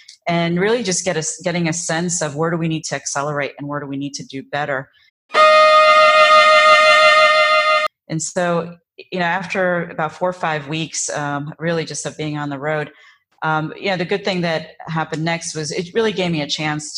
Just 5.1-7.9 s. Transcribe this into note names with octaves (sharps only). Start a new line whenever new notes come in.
D#5 F5 D#6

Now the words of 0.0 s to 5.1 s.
and really just get us getting a sense of where do we need to accelerate and where do we need to do better.